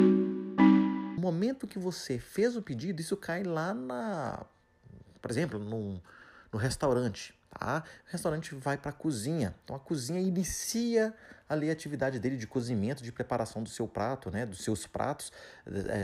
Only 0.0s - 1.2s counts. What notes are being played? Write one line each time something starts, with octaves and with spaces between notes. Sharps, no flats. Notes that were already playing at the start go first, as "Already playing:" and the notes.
Already playing: G3 C4 D#4 F#4
G3 C4 D#4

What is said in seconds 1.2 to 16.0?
momento que você fez o pedido, isso cai lá na, por exemplo, no, no restaurante. Tá? O restaurante vai para a cozinha. Então a cozinha inicia ali a atividade dele de cozimento, de preparação do seu prato, né? dos seus pratos, é,